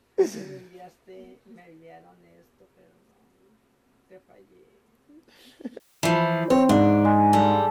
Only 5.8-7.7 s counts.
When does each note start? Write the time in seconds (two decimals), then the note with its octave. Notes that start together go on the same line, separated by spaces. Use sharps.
6.03 E3 F3 B5
6.50 C4 C#5
6.69 G#2 D4
7.05 G#3
7.33 G3 A4